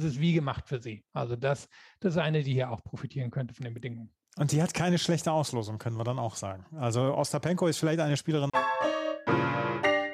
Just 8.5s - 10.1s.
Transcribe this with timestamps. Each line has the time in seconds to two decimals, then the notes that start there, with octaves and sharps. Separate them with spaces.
8.53 C5 E5 A5 C#6 G#6
8.81 D#4 C#5 D5
9.27 G2 A#2 C#3 E3 F3
9.83 D4 G4 D5 A#6 C7 F7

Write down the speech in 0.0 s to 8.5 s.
es wie gemacht für sie. Also das, das ist eine, die hier auch profitieren könnte von den Bedingungen. Und die hat keine schlechte Auslosung, können wir dann auch sagen. Also Ostapenko ist vielleicht eine Spielerin,